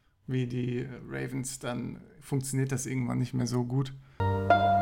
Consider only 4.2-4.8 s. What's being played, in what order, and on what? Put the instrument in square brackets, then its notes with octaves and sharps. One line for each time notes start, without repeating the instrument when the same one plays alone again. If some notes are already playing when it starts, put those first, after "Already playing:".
Already playing: [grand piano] G2 [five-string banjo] A#4
[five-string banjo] F5